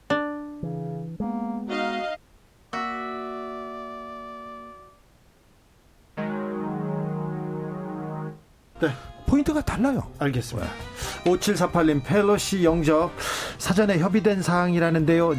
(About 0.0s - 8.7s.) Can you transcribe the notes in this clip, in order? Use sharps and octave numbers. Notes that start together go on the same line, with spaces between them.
D4
C#3 E3
G#3 A#3 B3
D#4 F#4 D#5 F5
A#3 F#4 D5 E5
D#3 F#3 G#3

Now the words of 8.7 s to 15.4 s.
네. 포인트가 달라요. 알겠습니다. 5748님 펠로시 영접 사전에 협의된 사항이라는데요.